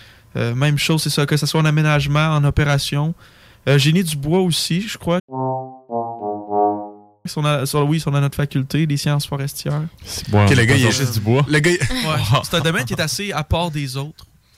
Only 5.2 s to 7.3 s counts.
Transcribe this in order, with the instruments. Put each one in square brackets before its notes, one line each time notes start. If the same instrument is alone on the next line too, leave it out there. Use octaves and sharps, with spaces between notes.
[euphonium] C3
A#2
G#2
G#2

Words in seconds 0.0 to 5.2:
Euh, même chose, c'est ça, que ce soit en aménagement, en opération. Euh, génie du bois aussi, je crois.